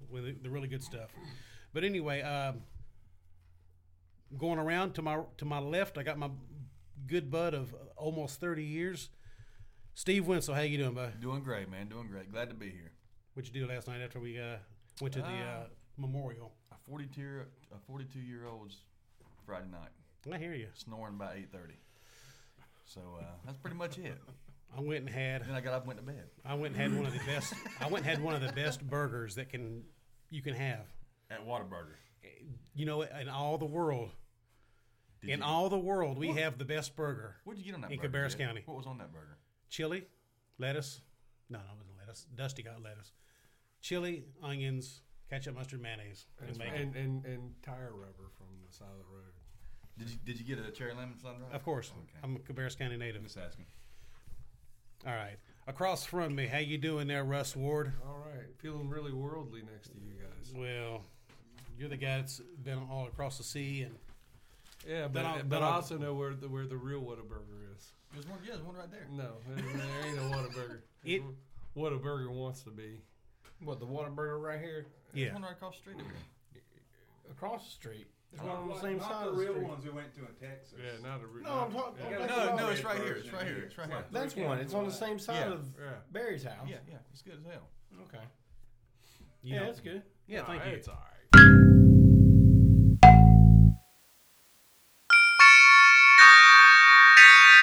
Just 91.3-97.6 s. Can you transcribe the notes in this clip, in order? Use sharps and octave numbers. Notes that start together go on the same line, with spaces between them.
A1 G2 C3 F6 G#6
A1 F#5
F6 D7
C#6 F6 A6 C#7 E7
C#6 D#6 F#6 G6 A#6
G6 A6 B6 C#7 D#7 F7